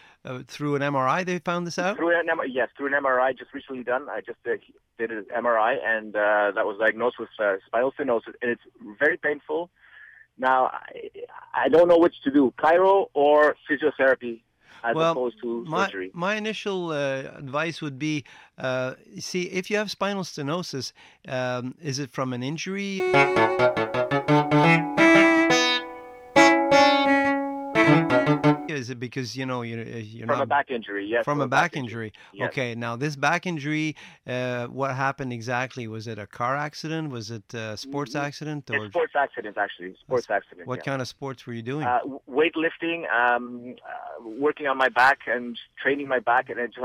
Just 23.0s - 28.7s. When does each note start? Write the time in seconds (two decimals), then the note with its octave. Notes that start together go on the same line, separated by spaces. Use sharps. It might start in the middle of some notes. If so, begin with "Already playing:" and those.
Already playing: F#4
23.14 C#3
23.36 A2
23.59 B2
23.77 A2
23.94 B2
24.11 C#3
24.28 D3
24.51 D3
24.63 E3
24.97 G3 E4
25.15 G3
25.50 B3
26.36 C#4 E4
26.71 C#4 D4
27.05 C#4
27.75 A3 E4
27.87 D3
27.92 E3
28.10 B2 C#4
28.26 D3
28.44 D3